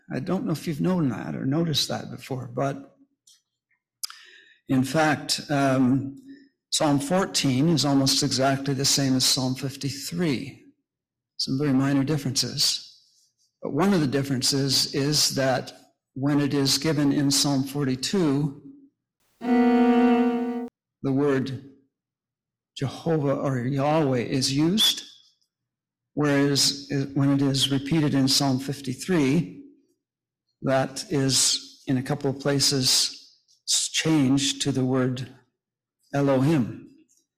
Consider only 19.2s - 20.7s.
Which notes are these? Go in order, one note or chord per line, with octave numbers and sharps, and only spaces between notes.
A#3 B3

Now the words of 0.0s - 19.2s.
I don't know if you've known that or noticed that before, but in fact, um, Psalm 14 is almost exactly the same as Psalm 53. Some very minor differences. But one of the differences is that when it is given in Psalm 42,